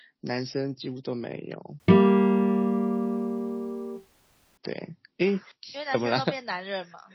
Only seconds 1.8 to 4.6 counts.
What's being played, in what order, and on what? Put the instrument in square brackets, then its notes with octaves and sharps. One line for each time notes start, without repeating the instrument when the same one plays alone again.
[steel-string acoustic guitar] G3 A#3